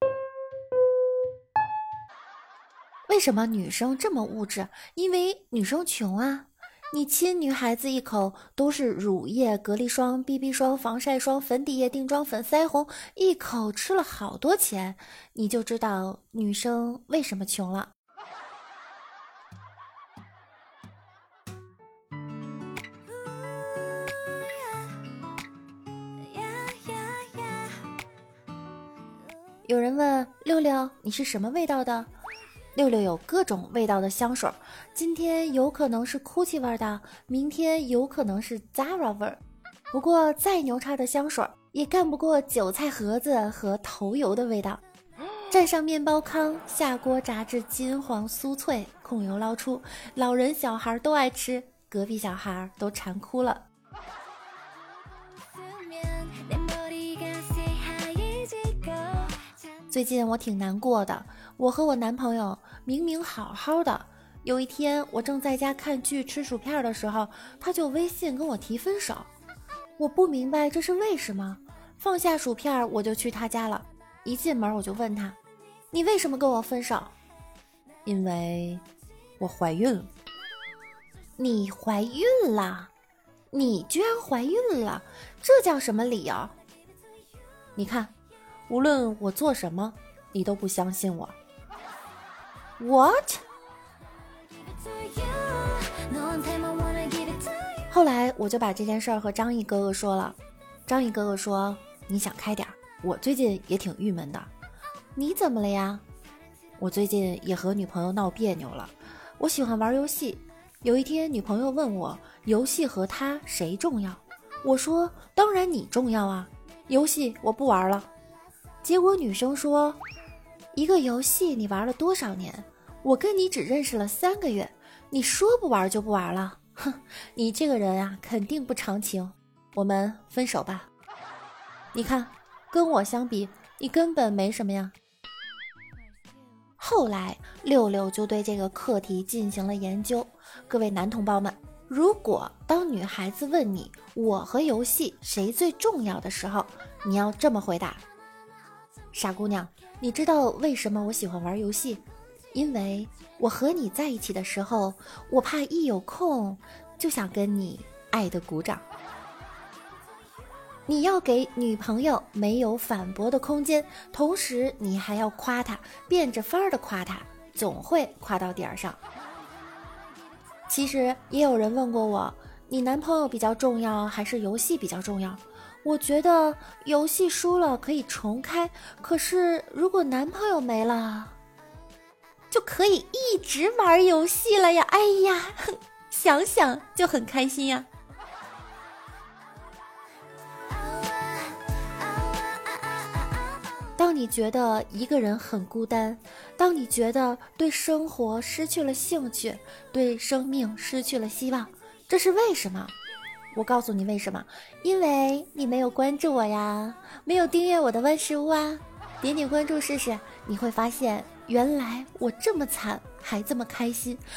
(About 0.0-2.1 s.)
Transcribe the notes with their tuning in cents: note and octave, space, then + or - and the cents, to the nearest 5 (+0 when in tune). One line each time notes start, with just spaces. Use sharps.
C5 +35
B4 +40
A5 -40